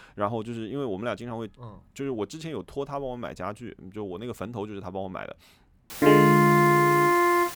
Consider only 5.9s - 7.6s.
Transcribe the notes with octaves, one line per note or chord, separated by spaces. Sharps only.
D3 G#3 F4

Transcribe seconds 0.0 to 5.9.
然后就是因为我们俩经常会，嗯，就是我之前有托他帮我买家具，就我那个坟头就是他帮我买的。